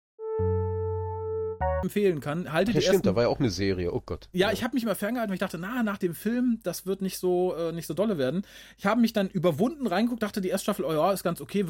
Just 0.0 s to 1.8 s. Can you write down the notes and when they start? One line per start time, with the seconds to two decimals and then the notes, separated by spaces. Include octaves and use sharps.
0.18 A4
0.39 F#2
1.61 D#2 C#5 F#5 A#5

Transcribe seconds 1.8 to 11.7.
empfehlen kann. Halte ja, die stimmt, ersten, da war ja auch eine Serie, oh Gott. Ja, ja. ich habe mich mal ferngehalten, weil ich dachte, na, nach dem Film, das wird nicht so äh, nicht so dolle werden. Ich habe mich dann überwunden reingeguckt, dachte, die erste Staffel, oh ja, ist ganz okay,